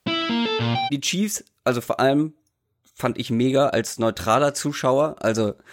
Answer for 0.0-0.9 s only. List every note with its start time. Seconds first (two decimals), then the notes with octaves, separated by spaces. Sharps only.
0.08 E4
0.29 A#3
0.45 A4
0.60 A#2
0.75 G5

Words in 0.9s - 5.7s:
die Chiefs, also vor allem fand ich mega als neutraler Zuschauer. Also